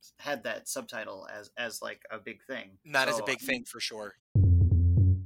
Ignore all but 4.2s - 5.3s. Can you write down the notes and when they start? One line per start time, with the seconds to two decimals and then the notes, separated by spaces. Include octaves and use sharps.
4.35 F#2
4.44 F2
4.61 E2
4.71 E2
4.80 F2
4.97 F#2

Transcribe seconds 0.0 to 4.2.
had that subtitle as as like a big thing. Not as a big thing for sure.